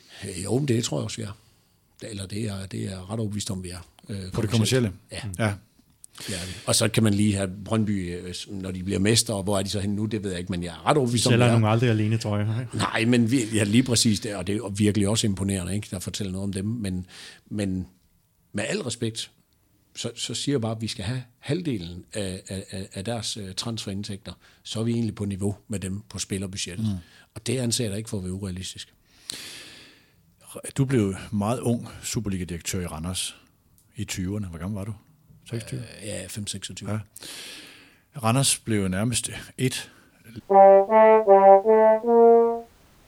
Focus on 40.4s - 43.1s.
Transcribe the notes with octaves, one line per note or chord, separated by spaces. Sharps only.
G3
A3
G3
A3
A#3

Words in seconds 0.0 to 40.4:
Øh, jo, men det tror jeg også, vi er. Eller det er, det er ret overbevist om, vi er. Øh, På det kommercielle? Ja. ja. Ja, Og så kan man lige have Brøndby, øh, når de bliver mestre, og hvor er de så henne nu, det ved jeg ikke, men jeg er ret overbevist om, Sælger nogle aldrig alene, tror jeg. Nej, men vi, ja, lige præcis det, og det er virkelig også imponerende, ikke, der fortæller noget om dem, men, men med al respekt, så, så siger jeg bare, at vi skal have halvdelen af, af, af deres uh, transferindtægter, så er vi egentlig på niveau med dem på spillerbudgettet. Mm. Og det anser jeg ikke for at være urealistisk. Du blev meget ung Superliga-direktør i Randers i 20'erne. Hvor gammel var du? 26? Øh, ja, 5-26. Ja. Randers blev nærmest et